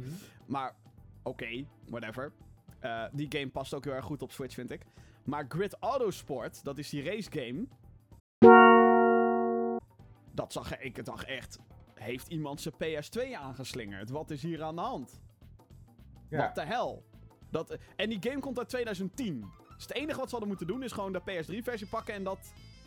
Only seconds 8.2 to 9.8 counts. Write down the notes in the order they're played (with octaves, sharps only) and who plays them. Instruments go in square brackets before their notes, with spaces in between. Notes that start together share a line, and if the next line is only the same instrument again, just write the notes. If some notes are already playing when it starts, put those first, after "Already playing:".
[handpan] A#3 F#4 A#4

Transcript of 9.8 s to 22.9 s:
Dat zag ik, dacht echt. Heeft iemand zijn PS2 aangeslingerd? Wat is hier aan de hand? Ja. Wat de hel? Dat, en die game komt uit 2010. Dus het enige wat ze hadden moeten doen is gewoon de PS3-versie pakken en dat